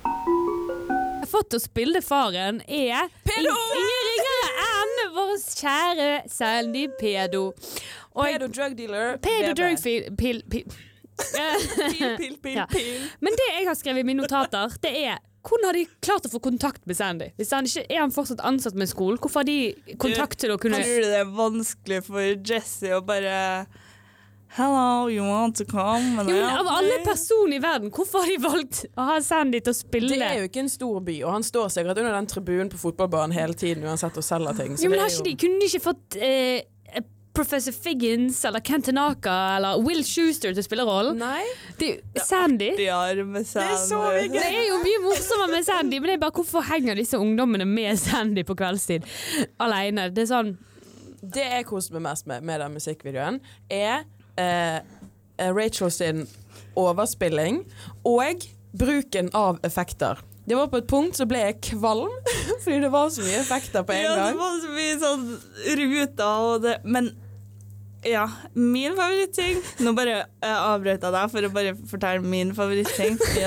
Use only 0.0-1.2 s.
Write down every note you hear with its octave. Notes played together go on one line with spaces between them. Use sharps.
C#4 A#5
F4
G#4
C5
C#4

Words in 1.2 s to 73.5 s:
har fått til å spille faren, er Pedo! ingen ringere enn vår kjære Sandy Pedo. Og Pedo drug dealer. Pedo drug. Pil, pil. Pil, Ja. pil. Men det jeg har skrevet i mine notater, det er hvordan har de klart å få kontakt med Sandy? Hvis han ikke Er han fortsatt ansatt med skolen? Hvorfor har de kontakt til å kunne Tror du det er vanskelig for Jesse å bare Hello, you want to come? jo, men Av alle personer i verden, hvorfor har de valgt å ha Sandy til å spille? Det er jo ikke en stor by, og han står sikkert under den tribunen på fotballbanen hele tiden uansett og selger ting. Så jo, men har ikke de, Kunne de ikke fått eh, Professor Figgins eller Ken Tanaka eller Will Schuster til å spille rollen? Nei. Det er Sandy. Det, er så Sandy. Det er jo mye morsommere med Sandy, men det er bare hvorfor henger disse ungdommene med Sandy på kveldstid alene? Det er sånn Det jeg koste meg mest med med den musikkvideoen, er eh, Rachel sin overspilling og bruken av effekter. Det var på et punkt så ble jeg kvalm, fordi det var så mye effekter på en gang. Ja, det var så mye sånn ruter og det Men ja, min favoritting Nå bare uh, avbrøt jeg deg for å bare fortelle min favoritting, fordi